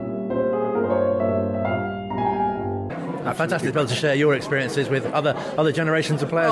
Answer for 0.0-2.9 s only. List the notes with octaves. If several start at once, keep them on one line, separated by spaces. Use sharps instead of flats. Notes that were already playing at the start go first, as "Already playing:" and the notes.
Already playing: C2 A#2 G3 C#4 E5
C2 A#2 G3 C#4 C5
G#4
G#4
G2 F3 A#3 F4 A#4
C5
C#5
C#5
G2 F3 A#3 F4 E5
E5
A#1 A#2 G3 F5
A#1 A#2 G3 G#5 A#5
G5
G#5
G1 G2 F3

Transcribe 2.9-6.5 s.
Uh, fantastic to be able to share your experiences with other other generations of players.